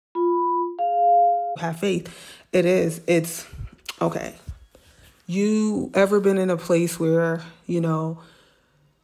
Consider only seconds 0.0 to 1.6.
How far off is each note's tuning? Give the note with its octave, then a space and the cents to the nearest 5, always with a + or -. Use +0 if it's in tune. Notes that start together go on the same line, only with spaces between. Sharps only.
F4 +0 B5 +0
G#4 +0 F5 +0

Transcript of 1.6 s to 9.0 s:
have faith? It is. It's Okay. You ever been in a place where, you know,